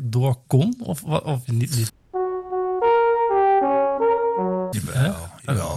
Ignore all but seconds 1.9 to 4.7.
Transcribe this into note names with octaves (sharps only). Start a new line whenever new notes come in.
F#4
F#4
A#4
G4
C#4
A#4
F#3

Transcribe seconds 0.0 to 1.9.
door kon? Of, of niet?